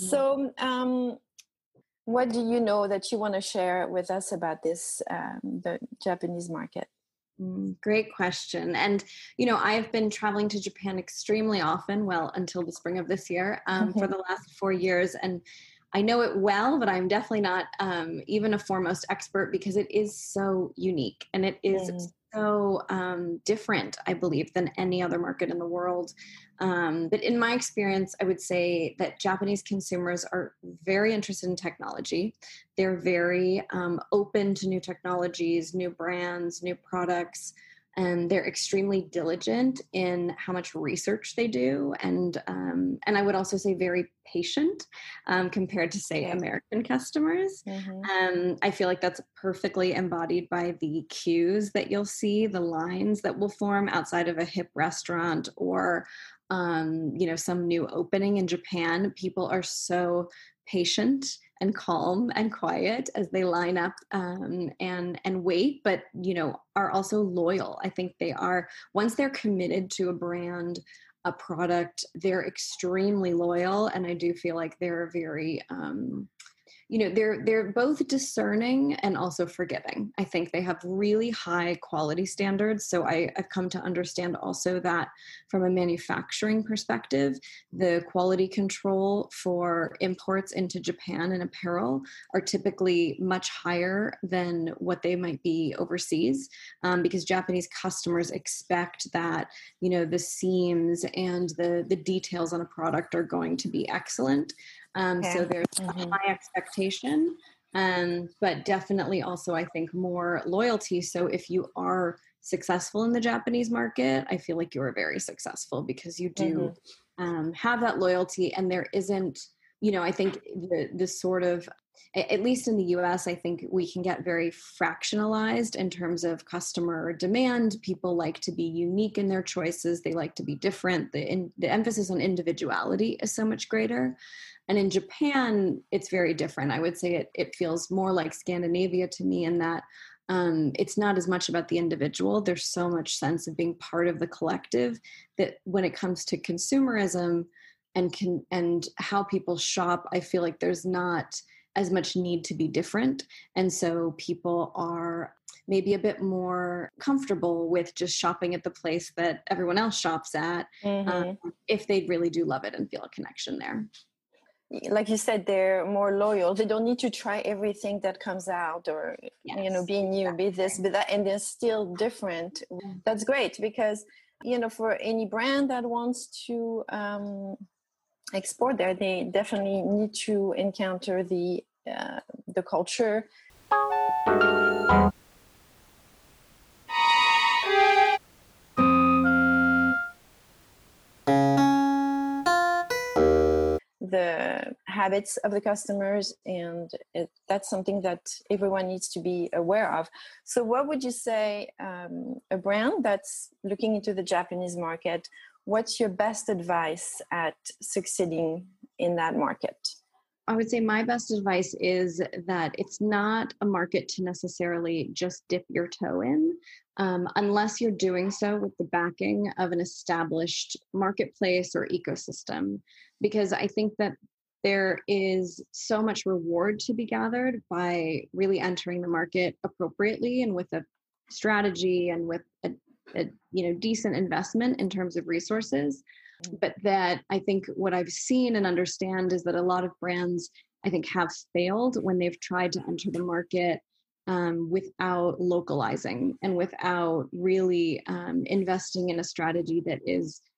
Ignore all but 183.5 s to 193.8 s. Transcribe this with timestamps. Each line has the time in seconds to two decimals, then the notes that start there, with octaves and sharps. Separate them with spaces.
183.71 G#4 C#5 G#5
183.90 F#5 A5
184.26 G2 G#3 A3 D#4 F#4
184.41 F6
184.89 E2 G3 G#3 B3 C5 F#5 B5
186.94 A#5 B5 C#6 D#6
187.67 G4 G#4 G5
188.77 F2 C4 D#6
189.25 F5
191.28 C#3
191.57 C#4
192.46 F4
192.90 B4
193.16 D#2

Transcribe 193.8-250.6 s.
the habits of the customers and it, that's something that everyone needs to be aware of. So what would you say um, a brand that's looking into the japanese market what's your best advice at succeeding in that market? I would say my best advice is that it's not a market to necessarily just dip your toe in, um, unless you're doing so with the backing of an established marketplace or ecosystem. Because I think that there is so much reward to be gathered by really entering the market appropriately and with a strategy and with a, a you know decent investment in terms of resources but that i think what i've seen and understand is that a lot of brands i think have failed when they've tried to enter the market um, without localizing and without really um, investing in a strategy that is